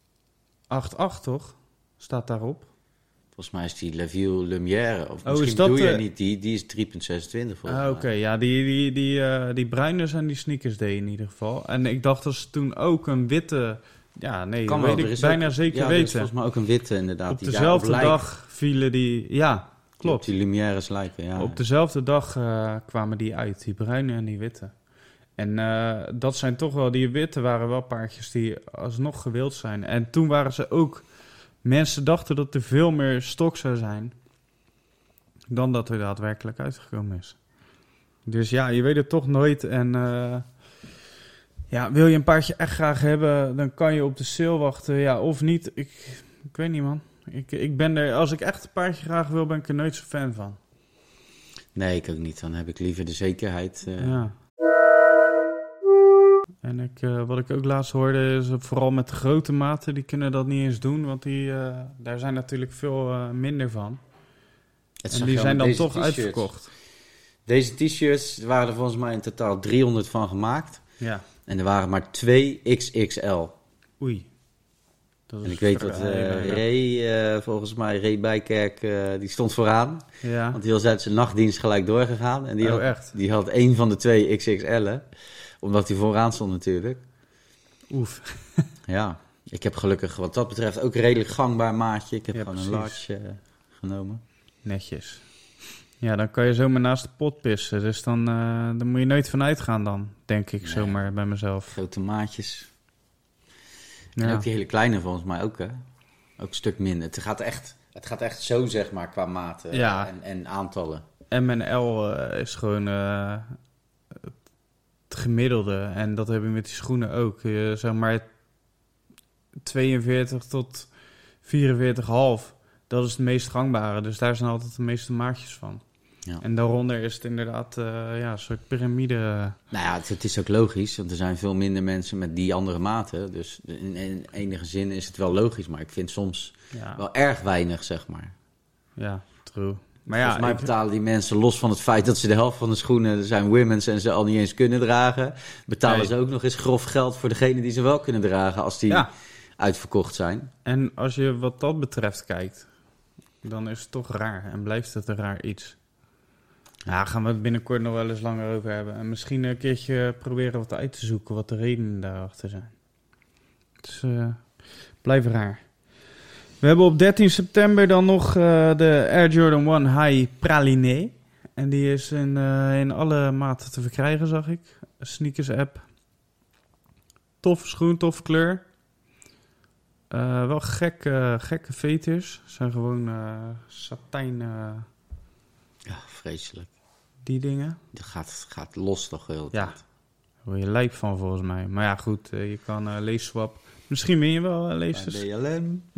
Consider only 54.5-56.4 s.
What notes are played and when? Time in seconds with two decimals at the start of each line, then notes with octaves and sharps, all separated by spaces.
54.60 E4 A#4 B4 D#5
55.81 G4